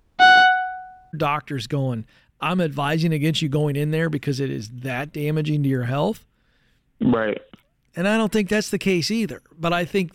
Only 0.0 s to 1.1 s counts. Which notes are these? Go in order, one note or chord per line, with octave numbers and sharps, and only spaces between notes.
F#5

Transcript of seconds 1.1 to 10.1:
doctor's going, I'm advising against you going in there because it is that damaging to your health. Right. And I don't think that's the case either. But I think